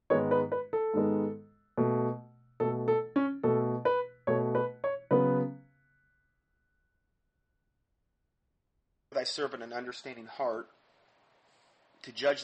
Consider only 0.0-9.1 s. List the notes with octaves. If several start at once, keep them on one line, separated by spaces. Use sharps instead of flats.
G#2 D#3 G#3 B3 C#5
B4
B4
A4
G#2 D#3 G#3 B3
B2 A3
B2 A3 A4
A4
C#4
B2 A3 A4
B4
B2 A3 C#5
B4
C#5
C#3 F#3 B3 B4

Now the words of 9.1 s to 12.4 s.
thy servant an understanding heart to judge